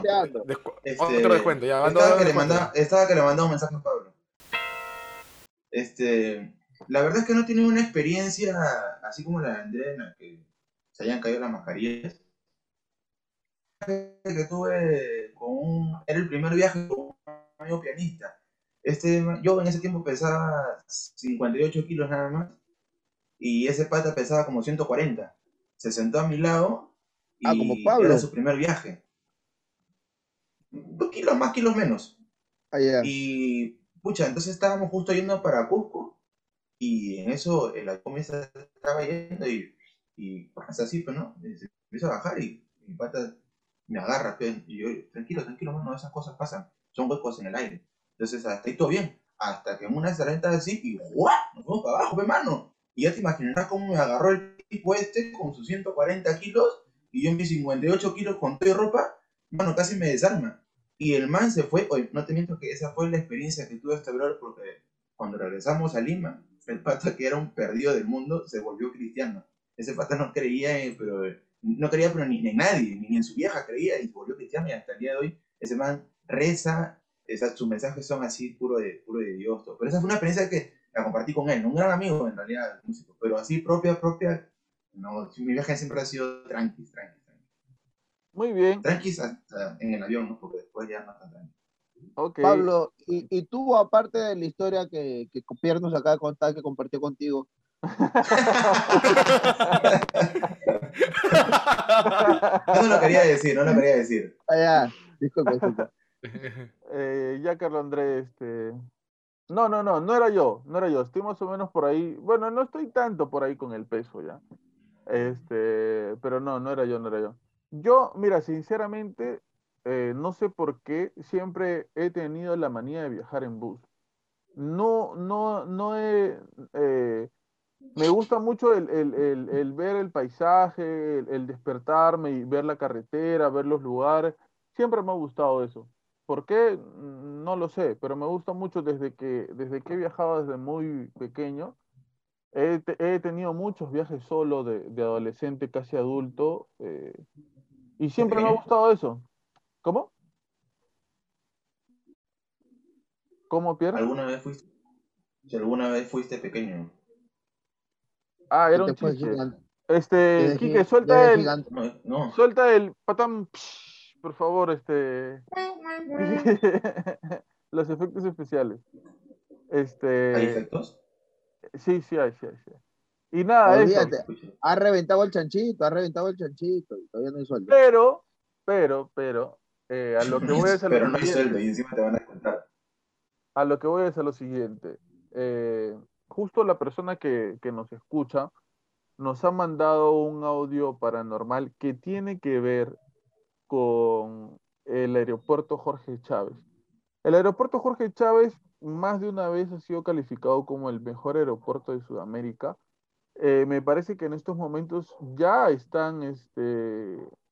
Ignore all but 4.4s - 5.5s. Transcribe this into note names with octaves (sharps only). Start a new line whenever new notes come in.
A#4 C5 E5 F5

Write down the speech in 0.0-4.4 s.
chateando. Este, Otro descuento, ya. van Estaba dos que, le mandaba, estaba que le mandaba un mensaje a Pablo.